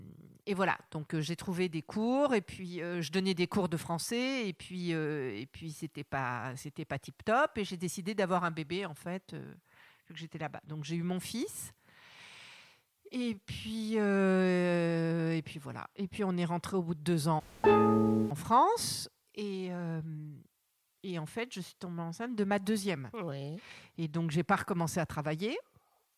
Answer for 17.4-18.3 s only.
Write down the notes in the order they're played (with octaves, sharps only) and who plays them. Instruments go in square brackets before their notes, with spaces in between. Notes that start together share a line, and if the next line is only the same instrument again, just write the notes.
[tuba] A2 [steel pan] G#4 A5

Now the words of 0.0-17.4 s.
et voilà, donc euh, j'ai trouvé des cours et puis euh, je donnais des cours de français et puis euh, et puis c'était pas c'était pas tip top et j'ai décidé d'avoir un bébé en fait vu que j'étais là-bas. Donc j'ai eu mon fils et puis et puis voilà et puis on est rentré au bout de deux ans